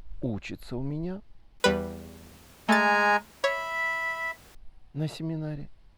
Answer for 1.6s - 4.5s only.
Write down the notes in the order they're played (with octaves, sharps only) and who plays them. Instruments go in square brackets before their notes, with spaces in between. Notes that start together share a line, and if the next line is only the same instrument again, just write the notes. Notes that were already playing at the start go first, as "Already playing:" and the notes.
[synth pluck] E2 G3 B4
[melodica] G#3 G#5 A#5 [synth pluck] A3 A6
[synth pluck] C#5 [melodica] E5 B5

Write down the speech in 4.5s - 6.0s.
на семинаре,